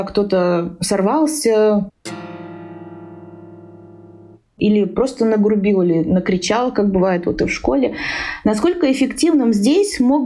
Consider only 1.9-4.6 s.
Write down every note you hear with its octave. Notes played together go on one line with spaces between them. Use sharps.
G#2 E3 F3 G3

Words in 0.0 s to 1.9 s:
кто-то сорвался